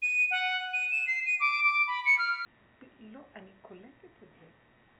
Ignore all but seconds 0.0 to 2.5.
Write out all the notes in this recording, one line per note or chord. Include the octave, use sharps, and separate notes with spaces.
D#7
F#5
D#7
E7
C7
D#7
D6
D6
B5
C#7
F6